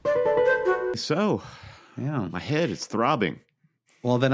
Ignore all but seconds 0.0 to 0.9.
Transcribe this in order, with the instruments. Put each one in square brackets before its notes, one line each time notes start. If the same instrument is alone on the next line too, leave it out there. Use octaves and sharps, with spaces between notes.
[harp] C5 [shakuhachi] D5
[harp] B4
[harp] A4 [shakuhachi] D5
[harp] B4
[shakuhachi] C5
F#4